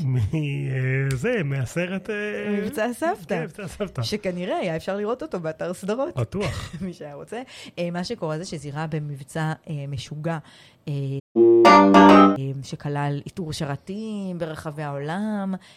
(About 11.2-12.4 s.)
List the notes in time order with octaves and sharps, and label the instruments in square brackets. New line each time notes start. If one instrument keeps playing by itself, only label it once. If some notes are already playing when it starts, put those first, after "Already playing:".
[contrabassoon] A#2
[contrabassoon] G2 [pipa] A#3 D4
[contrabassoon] G2 [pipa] A#3 D4
[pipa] G#3 C4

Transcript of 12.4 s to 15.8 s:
שכלל איתור שרתים ברחבי העולם,